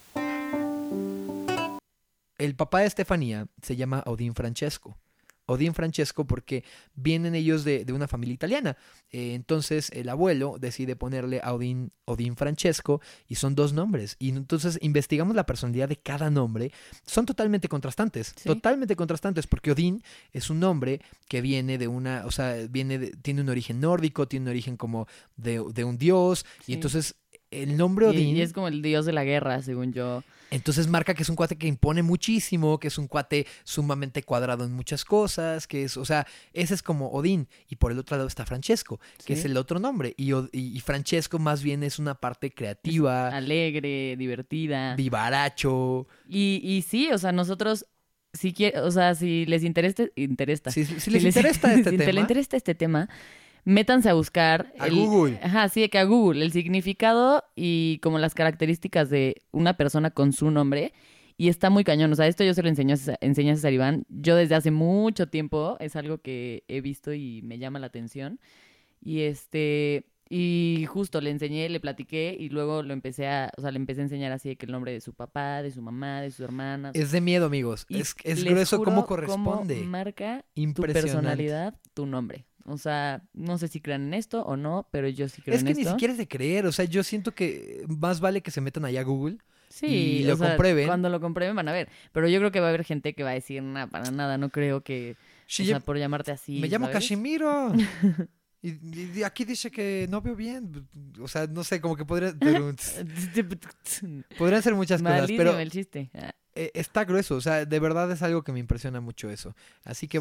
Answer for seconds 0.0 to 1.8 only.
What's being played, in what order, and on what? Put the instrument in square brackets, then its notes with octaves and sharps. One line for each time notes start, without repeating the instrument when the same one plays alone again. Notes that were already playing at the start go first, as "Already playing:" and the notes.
[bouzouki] C4 [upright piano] D4
[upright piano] D4
G3
D4
[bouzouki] F#4
E4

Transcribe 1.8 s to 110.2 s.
el papá de Estefanía se llama Odín Francesco. Odín Francesco porque vienen ellos de, de una familia italiana. Eh, entonces el abuelo decide ponerle a Odín, Odín Francesco y son dos nombres. Y entonces investigamos la personalidad de cada nombre. Son totalmente contrastantes. Sí. Totalmente contrastantes porque Odín es un nombre que viene de una, o sea, viene de- tiene un origen nórdico, tiene un origen como de, de un dios. Sí. Y entonces el nombre Odín... y es como el dios de la guerra, según yo. Entonces marca que es un cuate que impone muchísimo, que es un cuate sumamente cuadrado en muchas cosas, que es, o sea, ese es como Odín. Y por el otro lado está Francesco, que Sí. es el otro nombre. Y, Od- y- y Francesco más bien es una parte creativa, Alegre, divertida. vivaracho. Y, y sí, o sea, nosotros, si quiere, o sea, si les interesa, interesa. Si, si les interesa este si te tema, le interesa este tema, métanse a buscar. A Google. Ajá, sí, que a Google, el significado y como las características de una persona con su nombre. Y está muy cañón. O sea, esto yo se lo enseñé enseñé a César Iván. Yo desde hace mucho tiempo es algo que he visto y me llama la atención. Y este. Y justo le enseñé, le platiqué y luego lo empecé a, o sea, le empecé a enseñar así de que el nombre de su papá, de su mamá, de su hermana. es de miedo, amigos. Y es es grueso cómo corresponde. Cómo marca tu personalidad, tu nombre. O sea, no sé si crean en esto o no, pero yo sí creo Es en que ni esto. siquiera es de creer, o sea, yo siento que más vale que se metan allá a Google. Sí, y lo o sea, comprueben. Cuando lo comprueben van a ver. Pero yo creo que va a haber gente que va a decir, nada, para nada, no creo que. Sí, o sea, por llamarte así. Me llamo ¿sabes? Cashimiro. Y, y- aquí dice que no veo bien. O sea, no sé, como que podría, podrían ser muchas cosas. Malísimo Pero el chiste. Ah, eh, está grueso. O sea, de verdad es algo que me impresiona mucho eso. Así que Sí.